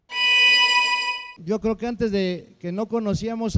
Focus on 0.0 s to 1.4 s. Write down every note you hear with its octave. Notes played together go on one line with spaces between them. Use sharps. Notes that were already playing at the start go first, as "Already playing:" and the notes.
B5 D#7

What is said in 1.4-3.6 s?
yo creo que antes de que no conocíamos